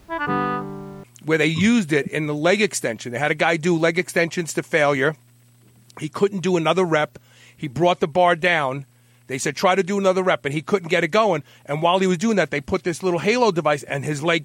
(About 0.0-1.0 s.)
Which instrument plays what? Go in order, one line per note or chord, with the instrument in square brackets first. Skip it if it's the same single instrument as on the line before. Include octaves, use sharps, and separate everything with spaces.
[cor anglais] E4
D4
[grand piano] D3 G3 [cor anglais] B3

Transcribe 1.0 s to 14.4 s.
where they used it in the leg extension. They had a guy do leg extensions to failure. He couldn't do another rep. He brought the bar down they said, try to do another rep, and he couldn't get it going. And while he was doing that, they put this little halo device, and his leg